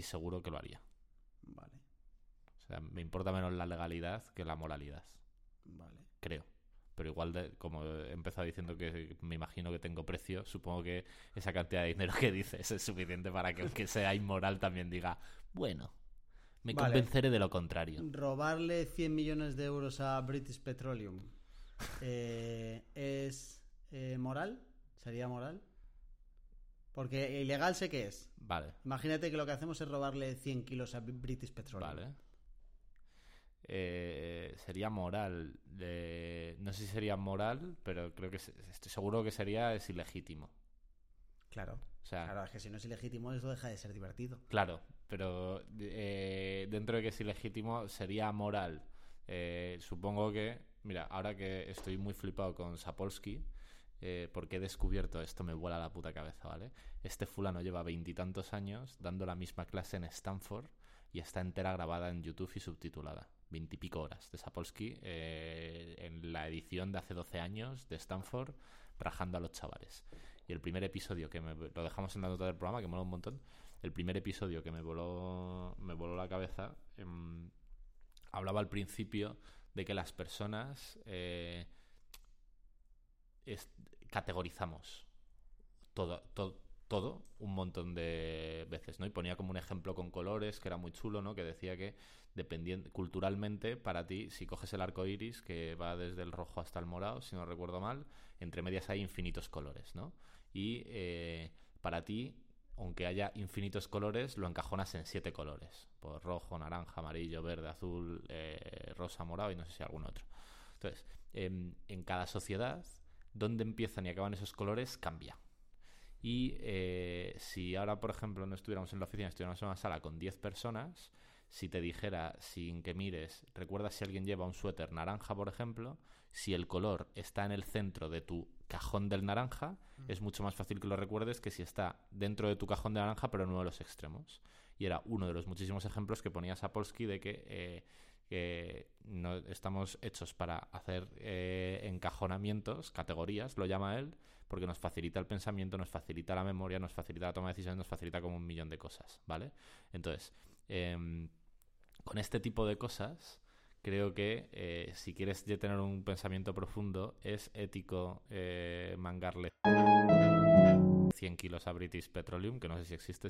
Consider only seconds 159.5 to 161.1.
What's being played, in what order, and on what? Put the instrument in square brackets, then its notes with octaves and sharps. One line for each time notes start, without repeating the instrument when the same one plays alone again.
[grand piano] A2 G#3 D#4 [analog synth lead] G#5
[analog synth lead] G#5
[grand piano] A1 G#2 E3 [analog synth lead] E5
[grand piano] F#1 F#2 D#3 F#3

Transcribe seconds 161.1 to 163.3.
100 kilos a British Petroleum, que no sé si existe